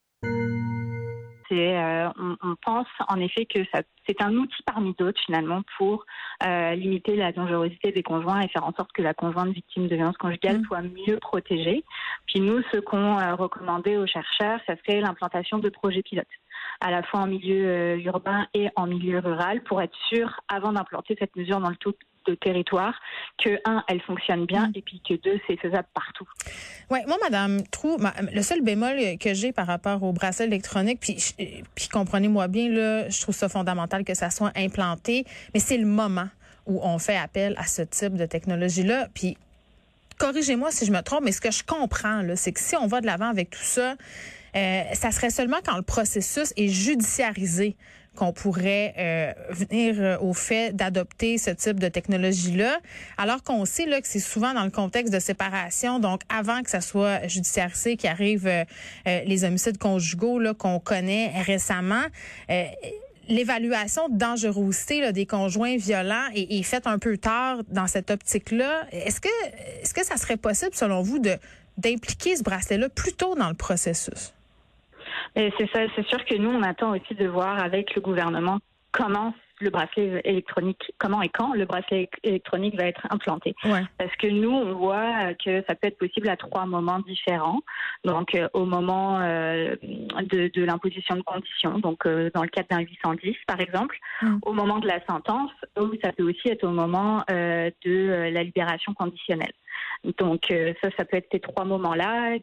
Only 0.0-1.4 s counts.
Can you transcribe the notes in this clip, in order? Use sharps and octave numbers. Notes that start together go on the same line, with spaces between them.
G2 A#2 A#4 A#5 F#6 C7